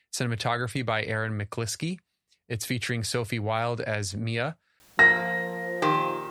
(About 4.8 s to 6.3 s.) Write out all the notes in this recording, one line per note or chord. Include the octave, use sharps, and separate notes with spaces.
F3 A#3 A#6
A#2 D#3 G4